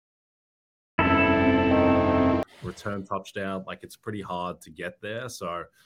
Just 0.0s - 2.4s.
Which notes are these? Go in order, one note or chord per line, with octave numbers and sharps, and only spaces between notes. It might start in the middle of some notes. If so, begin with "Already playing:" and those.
F1 G2 C4 C#4 E4 A4
D#3